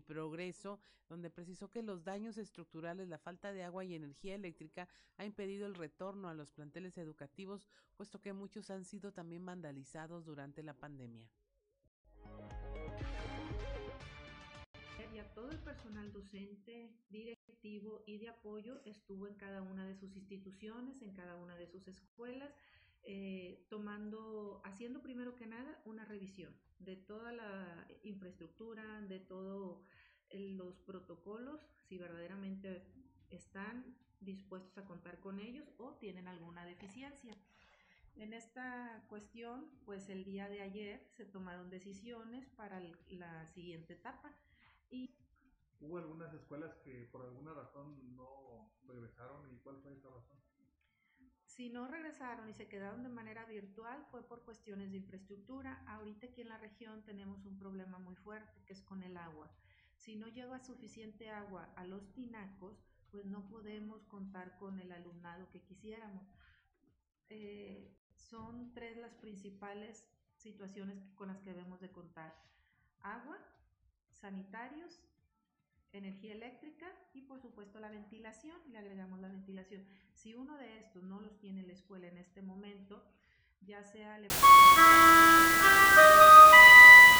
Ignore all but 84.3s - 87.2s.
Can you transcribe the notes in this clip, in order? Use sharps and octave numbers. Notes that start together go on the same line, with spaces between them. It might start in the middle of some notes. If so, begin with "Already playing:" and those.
C#6
E4
G4
D#5
D#6
B5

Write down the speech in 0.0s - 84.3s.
Progreso, donde precisó que los daños estructurales, la falta de agua y energía eléctrica ha impedido el retorno a los planteles educativos, puesto que muchos han sido también vandalizados durante la pandemia. A todo el personal docente, directivo y de apoyo estuvo en cada una de sus instituciones, en cada una de sus escuelas, eh, tomando, haciendo primero que nada una revisión de toda la infraestructura, de todos los protocolos, si verdaderamente están dispuestos a contar con ellos o tienen alguna deficiencia. En esta cuestión, pues el día de ayer se tomaron decisiones para la siguiente etapa y ¿Hubo algunas escuelas que por alguna razón no regresaron y cuál fue esa razón? Si no regresaron y se quedaron de manera virtual fue por cuestiones de infraestructura. Ahorita aquí en la región tenemos un problema muy fuerte que es con el agua. Si no llega suficiente agua a los tinacos, pues no podemos contar con el alumnado que quisiéramos. Eh, son tres las principales situaciones con las que debemos de contar. Agua, sanitarios, energía eléctrica y por supuesto la ventilación, le agregamos la ventilación. Si uno de estos no los tiene la escuela en este momento, ya sea, le